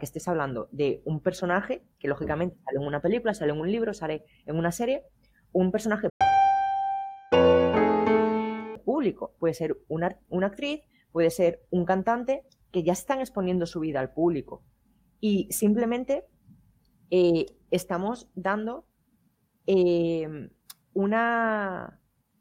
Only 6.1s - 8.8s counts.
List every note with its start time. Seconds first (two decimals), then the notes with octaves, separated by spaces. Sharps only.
6.21 G5
7.32 F2 B4 C#5 A5 F7
7.73 A3 D#4 G#4
8.07 A3